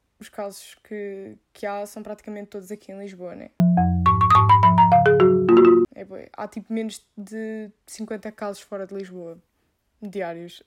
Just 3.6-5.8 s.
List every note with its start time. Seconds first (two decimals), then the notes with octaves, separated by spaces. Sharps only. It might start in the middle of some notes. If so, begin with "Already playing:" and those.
Already playing: F3
3.77 F2
4.06 G#2 C#6
4.21 C#6
4.30 D#6
4.35 G#2 C#6
4.49 B5
4.63 F3 B5
4.78 A#5
4.92 C#3 F5
5.06 G#4
5.20 F#3 F#4
5.49 A#3 F4
5.57 F#4
5.65 F4